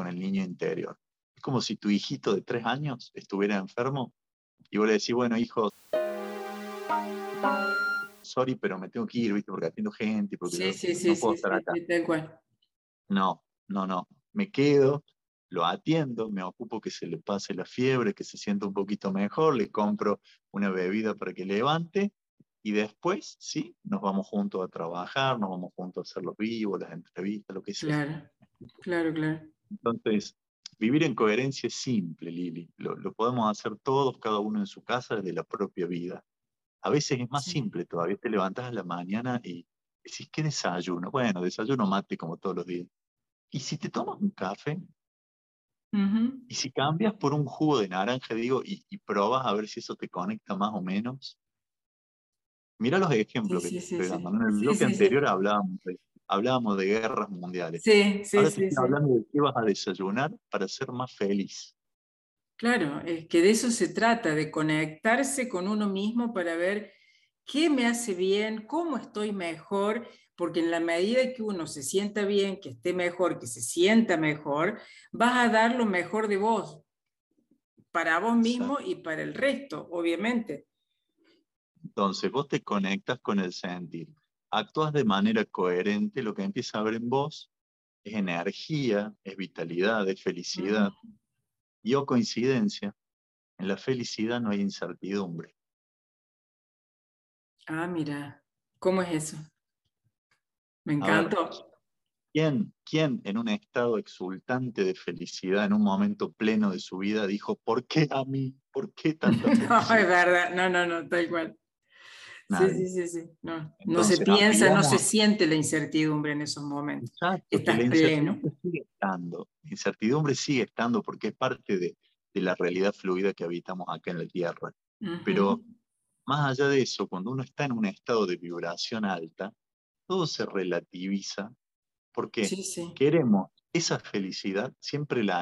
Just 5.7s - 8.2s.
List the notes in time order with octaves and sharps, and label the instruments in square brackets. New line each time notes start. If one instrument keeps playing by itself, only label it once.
[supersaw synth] G#3 G4 [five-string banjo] F4 B4 D#5
[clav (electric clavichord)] D#4 F5 A#5
[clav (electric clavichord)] G3 C#4 [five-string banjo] C4 [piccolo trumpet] F6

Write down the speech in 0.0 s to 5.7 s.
con el niño interior. Es como si tu hijito de tres años estuviera enfermo y vos le decís, bueno, hijo,